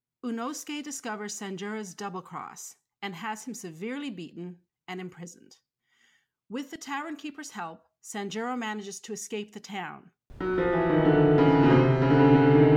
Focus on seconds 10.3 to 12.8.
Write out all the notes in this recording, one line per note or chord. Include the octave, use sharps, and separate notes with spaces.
F#3
F3
E3
D#3
D3
C#3
B2
C3
C#3
D3
C#3
D3
D#3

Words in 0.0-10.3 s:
Unosuke discovers Sanjuro's double cross and has him severely beaten and imprisoned. With the tavern keeper's help, Sanjuro manages to escape the town.